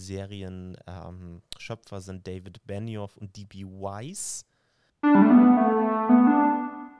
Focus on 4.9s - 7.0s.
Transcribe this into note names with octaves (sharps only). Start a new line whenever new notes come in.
D4
G3
A3
B3
A3
B3
D4